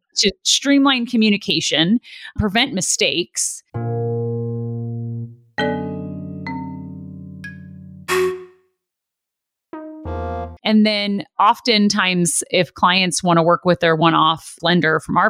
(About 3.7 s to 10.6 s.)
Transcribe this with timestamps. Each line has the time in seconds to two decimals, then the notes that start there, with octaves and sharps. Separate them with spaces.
3.74 A#2
5.58 F#2 D3 B3 A4 D5 D#5
6.47 C4
7.44 G#6
8.09 F2 F#4
9.73 D#4
10.05 E2 F3 A#3